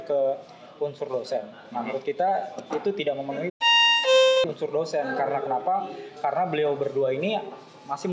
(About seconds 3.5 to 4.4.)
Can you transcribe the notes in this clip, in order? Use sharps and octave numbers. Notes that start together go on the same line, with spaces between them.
A#5
C5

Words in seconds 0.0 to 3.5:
ke unsur dosen. Nah, menurut kita itu tidak memenuhi